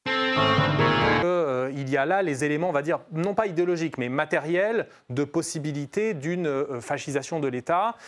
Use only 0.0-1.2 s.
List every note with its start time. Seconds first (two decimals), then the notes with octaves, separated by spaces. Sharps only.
0.06 C4 A4
0.36 G#1 A3 C#4 D#6
0.58 D3 B4
0.78 A#2 G#4 A#4 C#5 C#6 D#6 E6
1.01 D#2 D4 A4 C5 D#5 G#6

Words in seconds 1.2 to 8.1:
euh, y a là les éléments, on va dire, non pas idéologiques, mais matériels de possibilité d'une euh, fascisation de l'État